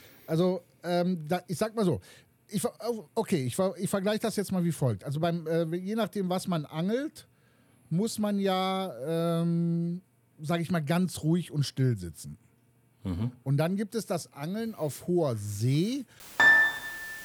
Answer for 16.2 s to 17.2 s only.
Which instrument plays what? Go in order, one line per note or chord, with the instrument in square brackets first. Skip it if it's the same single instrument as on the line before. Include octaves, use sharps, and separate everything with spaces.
[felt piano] A6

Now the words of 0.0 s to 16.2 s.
Also, ähm, da, ich sag mal so, ich, ver- okay, ich, ich vergleiche das jetzt mal wie folgt. Also beim, äh, je nachdem, was man angelt, muss man ja, ähm, sag ich mal, ganz ruhig und still sitzen. Und dann gibt es das Angeln auf hoher See,